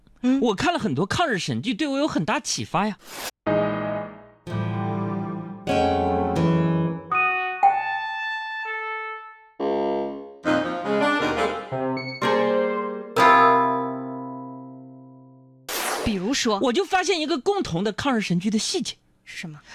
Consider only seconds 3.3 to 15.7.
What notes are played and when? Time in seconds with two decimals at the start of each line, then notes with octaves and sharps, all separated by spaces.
3.46 A#1 E3 G#3 D#4 D#5
4.47 A2 D3 E3 F3 G3
5.67 F2 F#3 G#3 A3 C#4 F#5 G5
6.36 F#2 E3
7.12 F#4 D#6 D#7
7.63 G5 A5
8.65 A4
9.59 C#2
10.45 F2 A#2 D#3 F3 D#4
10.63 F3
10.85 C#3 G#3
11.00 D4
11.19 D#2 B2 D#3 A#4
11.36 G3 G#3 C4 F4 G#4 A4
11.72 C3
11.97 C#7
12.22 G3 A#3 G#4 C5
13.16 C3 E4 F4 A#4 G#5 D#6